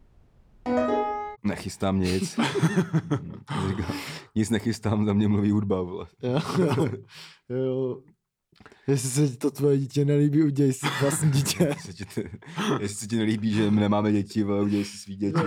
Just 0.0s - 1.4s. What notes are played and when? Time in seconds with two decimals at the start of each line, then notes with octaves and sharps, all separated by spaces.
0.66 B3
0.77 D#5
0.88 G#4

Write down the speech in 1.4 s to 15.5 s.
Nechystám nic. Nic nechystám, za mě mluví hudba, vole. Jo, jo. jo. Jestli se ti to tvoje dítě nelíbí, udělej si vlastní dítě. Jestli se ti nelíbí, že my nemáme děti, vole, udělej si svý děti.